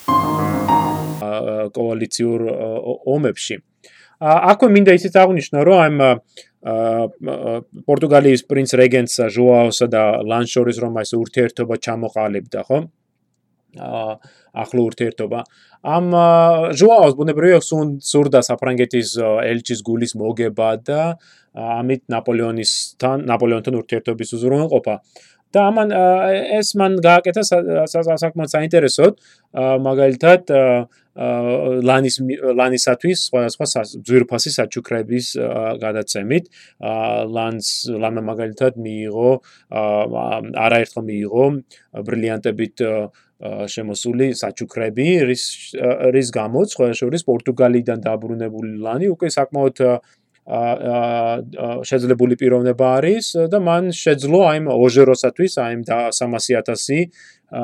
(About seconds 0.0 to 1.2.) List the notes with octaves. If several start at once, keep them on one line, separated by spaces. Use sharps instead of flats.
G#1 C6
D#3
G#2
G#1
G#1 A#5
D#3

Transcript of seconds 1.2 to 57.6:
კოალიციურ ომებში. აქვე მინდა ისიც აღნიშნო, რომ ამ პორტუგალიის პრინც რეგენტს ჟოაოსა და ლანშორის რომ ეს ურთიერთობა ჩამოყალიბდა, ხო? აა ახლო ურთიერთობა. ამ ჟოაოს ბუნებრივია სურდა საფრანგეთის ელჩის გულის მოგება და ამით ნაპოლეონისთან, ნაპოლეონთან ურთიერთობის უზრუნველყოფა. და ამან ეს მან გააკეთა საკმაოდ საინტერესოდ მაგალითად ლანის ლანისათვის სხვადასხვა ძვირფასი საჩუქრების გადაცემით ლანს ლანა მაგალითად მიიღო არაერთხელ მიიღო ბრილიანტებით შემოსული საჩუქრები რის რის გამოც სხვა შორის პორტუგალიიდან დაბრუნებული ლანი უკვე საკმაოდ შეძლებული პიროვნება არის და მან შეძლო აი ოჟეროსათვის აი 300.000